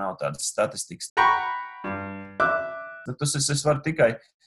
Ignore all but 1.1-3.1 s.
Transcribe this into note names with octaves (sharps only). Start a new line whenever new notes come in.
F#5 G5 A#5 B5 C#6
G2
E5 D6 F#6